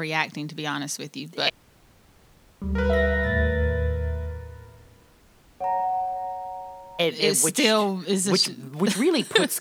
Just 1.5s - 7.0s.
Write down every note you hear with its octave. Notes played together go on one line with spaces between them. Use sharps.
D2 G3
A#4 B4
E5 A#6
D#2 A2 A6
C#5 F#5 A#5